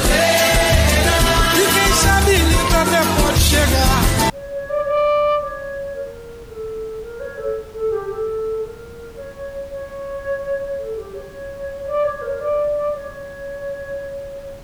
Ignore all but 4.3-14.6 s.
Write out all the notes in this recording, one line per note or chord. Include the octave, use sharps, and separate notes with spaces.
C#5
C#5
D5
C#5
D5
C#5
A#4
A4
A#4
C#5
A4
A4
G4
A4
A#4
C#5
C#5
A4
G4
C#5
D5
C#5
A#4
D5
C#5